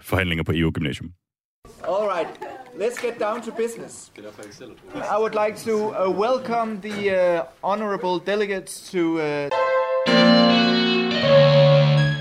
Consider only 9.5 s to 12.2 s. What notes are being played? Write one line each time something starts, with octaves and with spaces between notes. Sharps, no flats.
C5 E5 A5
F3 A#3 C4 D5
F#4
D5 D#5
D2 C#5
G#6